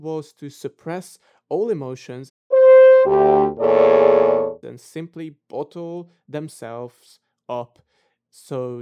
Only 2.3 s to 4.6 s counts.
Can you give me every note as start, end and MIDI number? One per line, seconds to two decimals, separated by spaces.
2.52 3.05 72
3.06 3.46 38
3.06 3.46 67
3.59 4.50 40
3.59 4.50 46
3.59 4.50 68
3.59 4.50 69
3.59 4.50 73
3.59 4.50 74